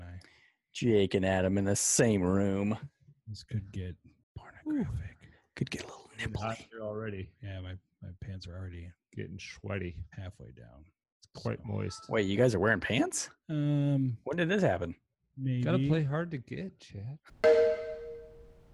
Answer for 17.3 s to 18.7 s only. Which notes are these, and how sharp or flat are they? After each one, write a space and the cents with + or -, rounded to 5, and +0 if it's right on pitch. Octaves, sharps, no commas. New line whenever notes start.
A#4 +0 D#5 +25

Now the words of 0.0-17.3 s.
I. Jake and Adam in the same room. This could get pornographic. Could get a little Getting hot nipply. here already. Yeah, my, my pants are already Getting sweaty. halfway down. It's quite So, moist. Wait, you guys are wearing pants? Um, When did this happen? maybe Gotta play hard to get, Chad.